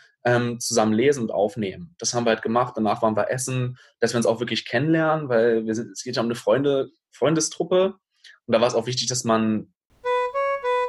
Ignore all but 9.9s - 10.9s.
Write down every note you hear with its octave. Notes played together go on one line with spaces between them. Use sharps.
B4
C#5
B4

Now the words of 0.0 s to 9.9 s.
ähm, zusammen lesen und aufnehmen. Das haben wir halt gemacht. Danach waren wir essen, dass wir uns auch wirklich kennenlernen, weil wir sind, es geht ja um eine Freunde, Freundestruppe. Und da war es auch wichtig, dass man